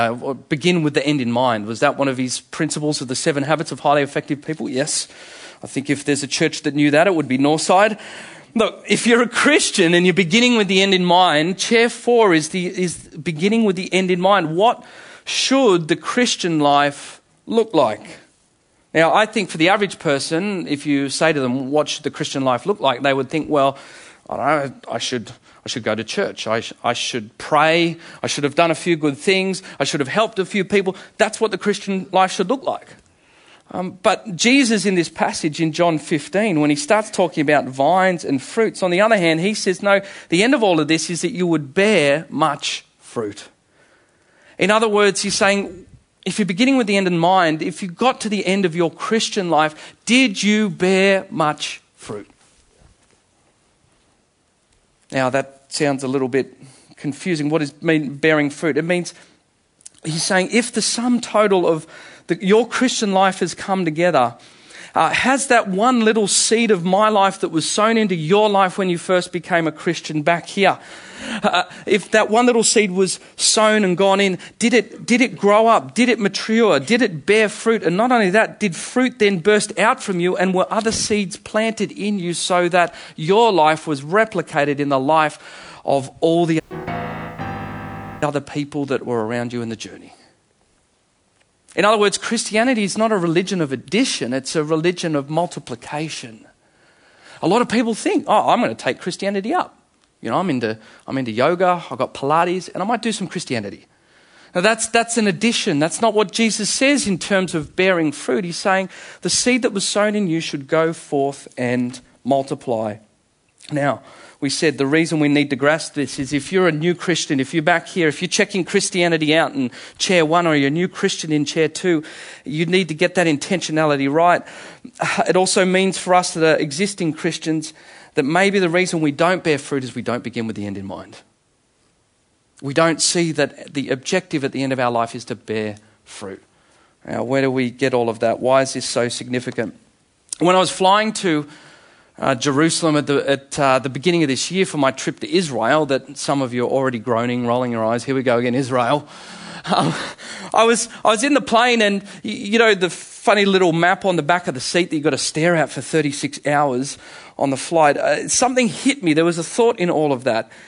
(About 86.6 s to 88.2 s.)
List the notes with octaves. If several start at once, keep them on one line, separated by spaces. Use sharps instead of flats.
D#2 E3 F#4
A1 E2 B3 F5 C#7
G#1 E2 G5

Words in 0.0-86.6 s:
Uh, begin with the end in mind. Was that one of his principles of the seven habits of highly effective people? Yes. I think if there's a church that knew that, it would be Northside. Look, if you're a Christian and you're beginning with the end in mind, chair four is, the, is beginning with the end in mind. What should the Christian life look like? Now, I think for the average person, if you say to them, what should the Christian life look like? They would think, well, I don't know, I should, I should go to church. I, sh- I should pray. I should have done a few good things. I should have helped a few people. That's what the Christian life should look like. Um, but Jesus, in this passage in John 15, when he starts talking about vines and fruits, on the other hand, he says, no, the end of all of this is that you would bear much fruit. In other words, he's saying, if you're beginning with the end in mind, if you got to the end of your Christian life, did you bear much fruit? Now, that sounds a little bit confusing. What does mean bearing fruit? It means he's saying if the sum total of the, your Christian life has come together, uh, has that one little seed of my life that was sown into your life when you first became a Christian back here, uh, if that one little seed was sown and gone in, did it, did it grow up? Did it mature? Did it bear fruit? And not only that, did fruit then burst out from you and were other seeds planted in you so that your life was replicated in the life of all the